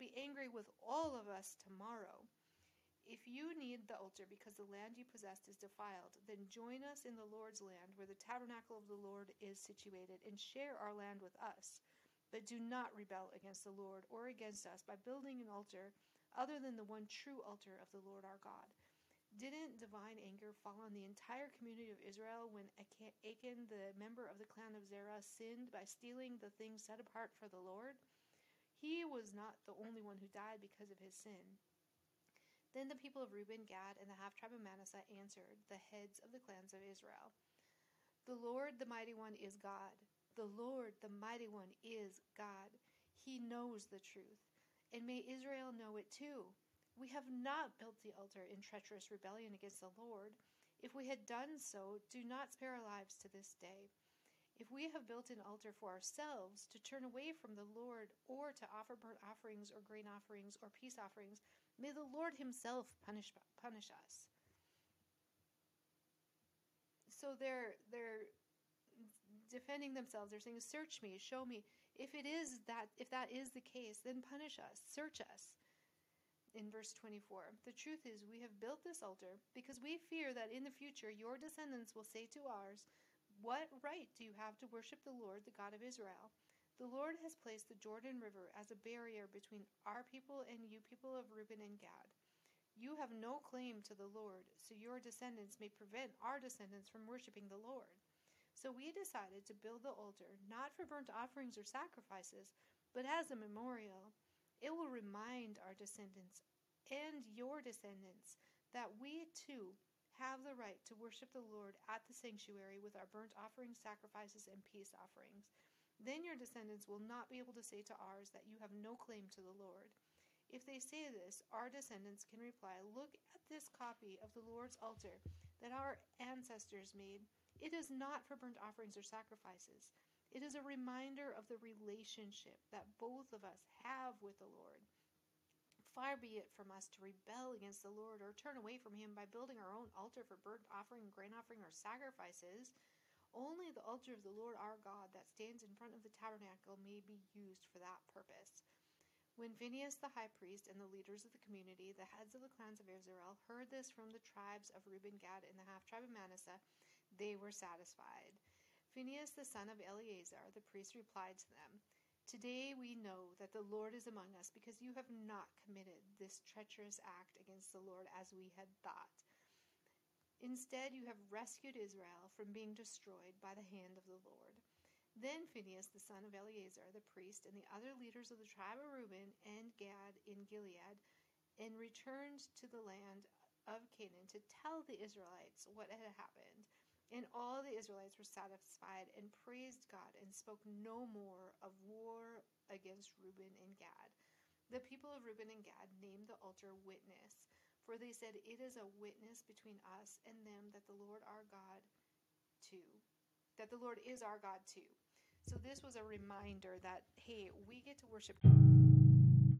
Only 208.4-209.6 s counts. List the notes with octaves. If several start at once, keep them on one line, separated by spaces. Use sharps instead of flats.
G#2 C3 D#3 F#3